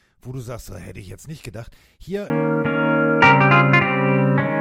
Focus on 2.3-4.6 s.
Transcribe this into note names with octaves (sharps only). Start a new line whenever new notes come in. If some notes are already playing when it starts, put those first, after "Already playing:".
Already playing: D#3 A#3 C#4
D#3 A#3 C#4
C#3 G3 C4 G4 A#4
G4
F4 G#4
F4
C#3 G3 C4 G4
D#3 G#3 C#4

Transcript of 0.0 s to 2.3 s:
wo du sagst, äh, hätte ich jetzt nicht gedacht. Hier